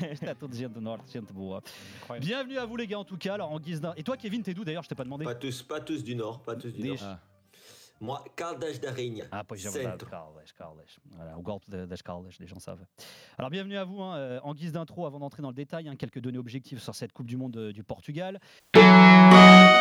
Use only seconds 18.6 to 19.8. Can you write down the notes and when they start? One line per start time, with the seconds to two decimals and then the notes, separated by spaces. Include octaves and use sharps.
18.75 E3 F#3 A4
19.31 F#4 D#5 F#5